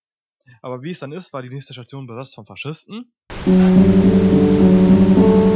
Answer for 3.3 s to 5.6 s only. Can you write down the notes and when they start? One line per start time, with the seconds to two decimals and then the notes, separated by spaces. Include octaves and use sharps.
3.46 F#3
3.76 G2
4.03 A3
4.32 D3
4.60 F#3
4.89 G2
5.17 A3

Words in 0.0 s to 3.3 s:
Aber wie es dann ist, war die nächste Station besetzt von Faschisten.